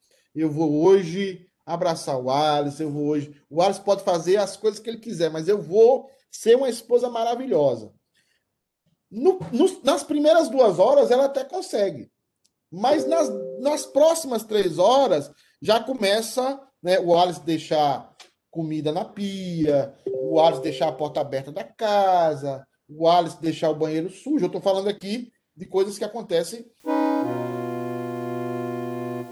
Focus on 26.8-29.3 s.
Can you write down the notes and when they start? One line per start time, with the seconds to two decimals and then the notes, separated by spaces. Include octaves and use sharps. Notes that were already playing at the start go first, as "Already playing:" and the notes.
26.87 C#4 D#4 B4
27.22 B2 F4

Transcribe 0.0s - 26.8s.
Eu vou hoje abraçar o Wallace, eu vou hoje. O Wallace pode fazer as coisas que ele quiser, mas eu vou ser uma esposa maravilhosa. No, no, nas primeiras duas horas ela até consegue. Mas nas, nas próximas três horas já começa né, o Wallace deixar comida na pia, o Wallace deixar a porta aberta da casa, o Alice deixar o banheiro sujo. Eu estou falando aqui de coisas que acontecem